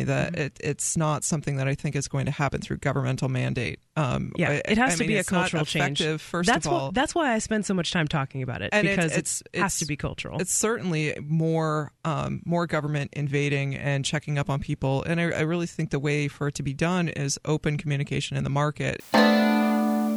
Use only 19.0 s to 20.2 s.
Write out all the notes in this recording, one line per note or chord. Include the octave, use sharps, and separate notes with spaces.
C3 A3 B3 D4 F4